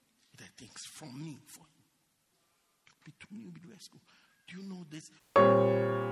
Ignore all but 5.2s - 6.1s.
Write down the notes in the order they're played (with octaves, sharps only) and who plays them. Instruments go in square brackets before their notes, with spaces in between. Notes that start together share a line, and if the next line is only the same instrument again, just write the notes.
[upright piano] A#2 G3 C4 C#5 C#6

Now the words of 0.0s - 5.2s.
the things from me for him. Do you know this?